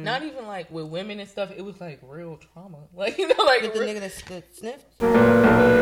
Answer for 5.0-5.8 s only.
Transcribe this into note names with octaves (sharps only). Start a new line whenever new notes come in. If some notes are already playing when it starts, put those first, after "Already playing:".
Already playing: B1 F#3 A#3
A#2 B4
B1
B4